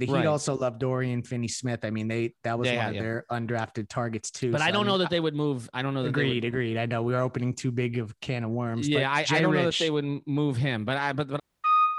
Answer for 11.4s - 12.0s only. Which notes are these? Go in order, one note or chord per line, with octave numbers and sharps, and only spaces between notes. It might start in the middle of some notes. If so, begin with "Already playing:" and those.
D#6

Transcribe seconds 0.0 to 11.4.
the Heat right. also love Dorian Finney-Smith. I mean, they that was yeah, one of their undrafted targets too. But so, I don't I mean, know that they would move. I don't know. That agreed, would, agreed. I know we are opening too big of a can of worms. Yeah, I, I, don't Rich, know that they would move him, but I but but